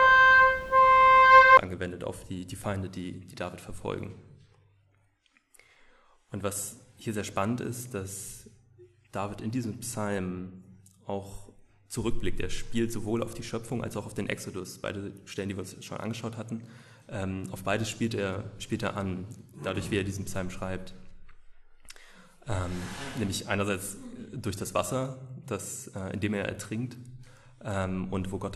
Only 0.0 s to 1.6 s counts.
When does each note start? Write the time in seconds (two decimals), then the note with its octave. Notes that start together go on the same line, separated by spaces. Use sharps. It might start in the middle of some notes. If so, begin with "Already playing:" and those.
Already playing: C5
0.72 C5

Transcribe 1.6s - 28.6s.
angewendet auf die, die Feinde, die, die David verfolgen. Und was hier sehr spannend ist, dass David in diesem Psalm auch zurückblickt. Er spielt sowohl auf die Schöpfung als auch auf den Exodus, beide Stellen, die wir uns schon angeschaut hatten. Ähm, auf beides spielt er, spielt er an, dadurch, wie er diesen Psalm schreibt. Ähm, nämlich einerseits durch das Wasser, das, äh, in dem er ertrinkt, ähm, und wo Gott